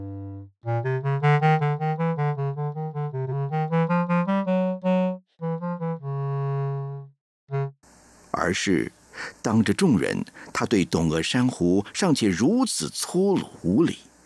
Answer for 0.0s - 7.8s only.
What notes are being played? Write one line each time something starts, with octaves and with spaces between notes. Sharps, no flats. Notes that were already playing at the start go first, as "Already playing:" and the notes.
Already playing: G2
A#2
C3
C#3
D3
D#3
D3
D#3
E3
D3
C#3
D3
D#3
D3
C3
C3
C#3
D#3
E3
F3
F3
G3
F#3
F#3
E3
F3
E3
C#3
C#3